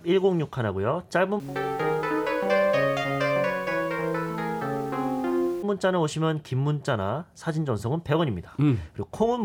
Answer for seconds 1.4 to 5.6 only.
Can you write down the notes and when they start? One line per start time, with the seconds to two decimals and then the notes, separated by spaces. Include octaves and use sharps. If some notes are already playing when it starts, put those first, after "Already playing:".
Already playing: C#3
1.48 F#3
1.56 G4 A4
1.79 D#3 G#4 A#4
2.03 A4 B4
2.11 D#4
2.26 B4 C#5
2.42 G3
2.50 C5 D5
2.73 C#3 C#5 D#5
2.97 D#5 F5
3.05 C#3
3.20 C5 D5
3.36 F#3
3.44 B4 C#5
3.67 E3 B4 C#5
3.91 A#4 C5
3.99 E3
4.14 A4 B4
4.30 A3
4.38 G#4 A#4
4.61 C#3 G4 A4
4.92 C4 F#4 G#4
5.24 F3 F4